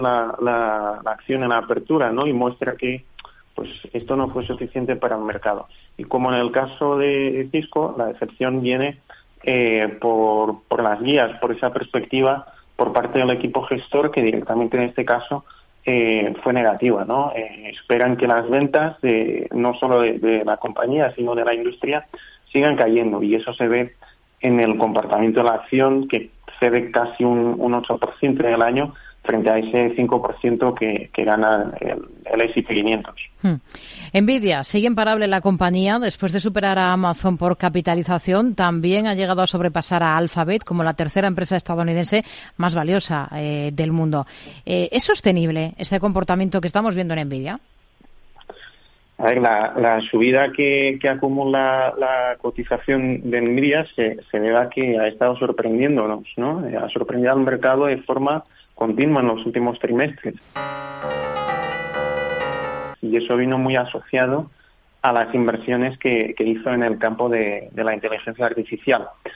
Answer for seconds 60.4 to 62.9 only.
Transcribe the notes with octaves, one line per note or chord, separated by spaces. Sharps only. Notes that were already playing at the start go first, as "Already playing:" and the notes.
C#3 D4
D2
A#4
A4
G#4
E3 G4
A#4
B4
D2 B4
B4
B4
C#3 A#4
A#4
A4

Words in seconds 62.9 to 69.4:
y eso vino muy asociado a las inversiones que, hizo en el campo de, la inteligencia artificial.